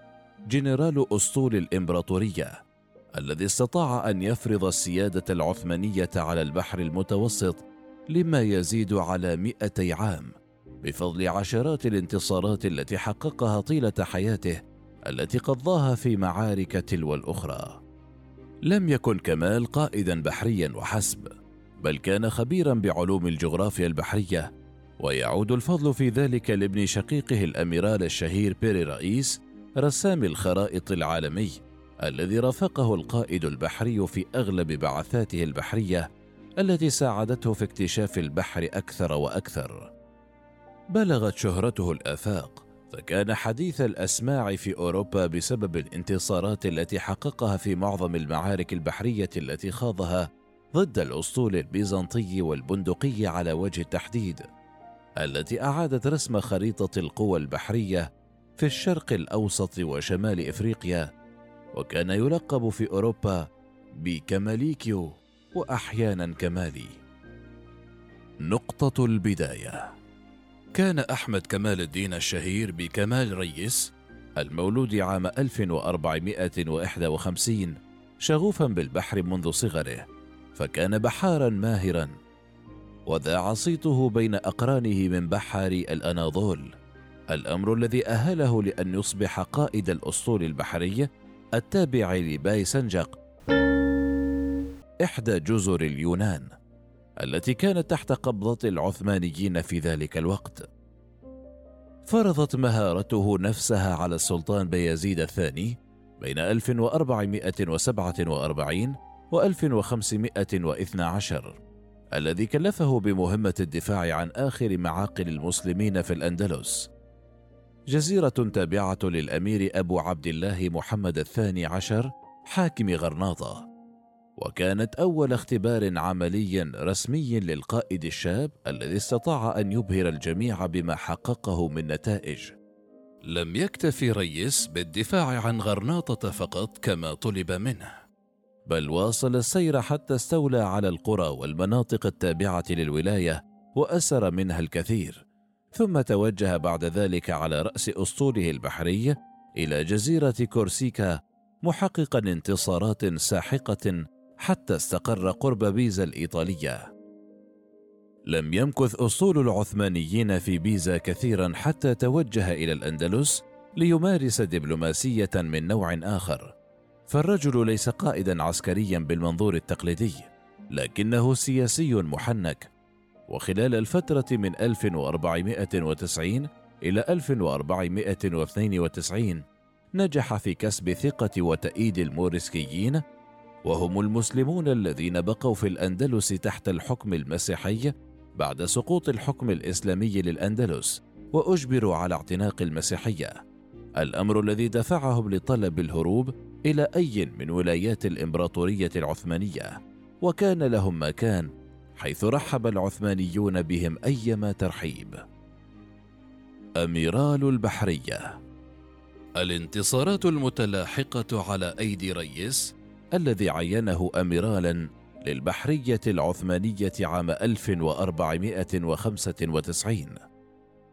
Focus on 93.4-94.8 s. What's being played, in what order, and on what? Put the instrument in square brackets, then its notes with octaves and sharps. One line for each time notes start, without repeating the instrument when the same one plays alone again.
[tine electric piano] C#2 C#4 A#4 A6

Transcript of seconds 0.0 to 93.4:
جنرال أسطول الإمبراطورية الذي استطاع أن يفرض السيادة العثمانية على البحر المتوسط لما يزيد على مئتي عام بفضل عشرات الانتصارات التي حققها طيلة حياته التي قضاها في معارك تلو الأخرى. لم يكن كمال قائدا بحريا وحسب. بل كان خبيرا بعلوم الجغرافيا البحرية ويعود الفضل في ذلك لابن شقيقه الأميرال الشهير بيري رئيس رسام الخرائط العالمي الذي رافقه القائد البحري في أغلب بعثاته البحرية التي ساعدته في اكتشاف البحر أكثر وأكثر. بلغت شهرته الآفاق فكان حديث الأسماع في أوروبا بسبب الانتصارات التي حققها في معظم المعارك البحرية التي خاضها ضد الأسطول البيزنطي والبندقي على وجه التحديد التي أعادت رسم خريطة القوى البحرية في الشرق الأوسط وشمال إفريقيا وكان يلقب في أوروبا بكماليكيو وأحيانا كمالي. نقطة البداية. كان أحمد كمال الدين الشهير بكمال ريس المولود عام 1451 شغوفا بالبحر منذ صغره. فكان بحارا ماهرا وذاع صيته بين أقرانه من بحار الأناضول. الأمر الذي أهله لأن يصبح قائد الأسطول البحري التابع لباي سنجق